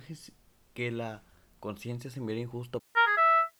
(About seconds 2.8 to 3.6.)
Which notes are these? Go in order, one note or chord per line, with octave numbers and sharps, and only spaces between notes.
A#4
G#4
E5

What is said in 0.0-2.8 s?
que, que la conciencia se mira injusta